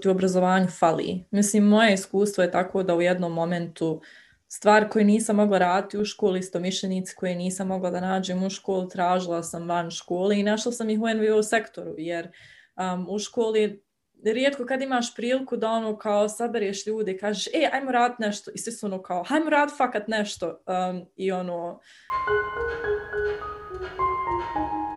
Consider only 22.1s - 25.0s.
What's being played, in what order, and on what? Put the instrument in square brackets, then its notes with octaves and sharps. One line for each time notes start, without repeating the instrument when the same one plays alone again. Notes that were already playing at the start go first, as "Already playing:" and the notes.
Already playing: [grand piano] C6
[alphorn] G#4 [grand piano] F#6
[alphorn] A#4 [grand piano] F#6
[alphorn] G#4 [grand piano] G#6
[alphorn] G#4 [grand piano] F#6
[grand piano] D#6
[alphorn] F#4
[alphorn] F#4 [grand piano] C6
[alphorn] F4 [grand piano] A#5
[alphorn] D#4 [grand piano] G#5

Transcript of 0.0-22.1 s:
ti u obrazovanju fali. Mislim, moje iskustvo je tako da u jednom momentu stvar koju nisam mogla raditi u školi, mišljenici koje nisam mogla da nađem u školu, tražila sam van škole i našla sam ih u NVO sektoru, jer um, u školi rijetko kad imaš priliku da ono kao sabereš ljude i kažeš e, ajmo raditi nešto i svi su ono kao ajmo raditi fakat nešto um, i ono